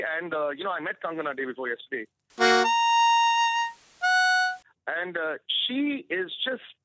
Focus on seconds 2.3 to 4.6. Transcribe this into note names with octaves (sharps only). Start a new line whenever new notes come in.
A#3 F#4
A#5
F#5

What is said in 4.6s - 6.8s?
And uh, she is just